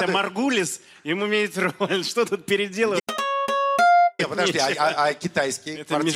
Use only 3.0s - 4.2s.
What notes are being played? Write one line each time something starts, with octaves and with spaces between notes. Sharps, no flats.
D#5
C#5
C#5
F5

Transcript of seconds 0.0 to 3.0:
это Маргулис и Мумий Тролль. Что тут переделывать?